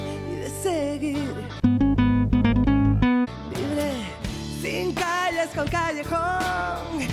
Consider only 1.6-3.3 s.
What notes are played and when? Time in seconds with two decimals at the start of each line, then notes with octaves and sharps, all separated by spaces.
1.63 G#2 B3
1.80 G#1 C#4
1.98 G#2 B3
2.15 G#1
2.33 G#2 B3
2.44 A#3
2.50 G#1
2.56 B3
2.67 G#2 C#4
2.85 G#1
3.02 B3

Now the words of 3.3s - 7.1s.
libre. Sin calles con callejón,